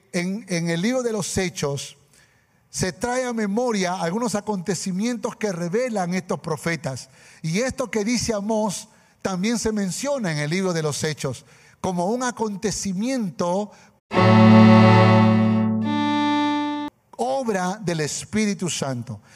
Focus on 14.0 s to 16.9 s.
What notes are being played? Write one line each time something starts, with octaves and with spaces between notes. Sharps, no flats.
A2 F#3 A3
D4